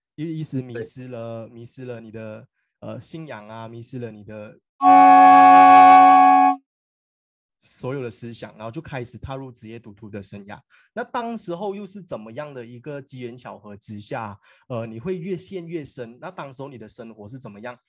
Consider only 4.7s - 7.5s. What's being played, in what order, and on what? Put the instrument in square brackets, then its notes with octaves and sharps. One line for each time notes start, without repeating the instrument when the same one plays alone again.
[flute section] C#4 F#5 G#5 C#6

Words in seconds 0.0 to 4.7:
因为一时迷失了，迷失了你的呃信仰啊，迷失了你的。